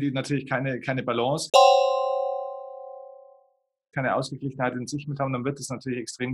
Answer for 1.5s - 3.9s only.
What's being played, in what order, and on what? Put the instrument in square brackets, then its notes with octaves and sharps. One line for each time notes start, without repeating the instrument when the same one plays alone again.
[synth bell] C5 C#5 F#5 G5 C6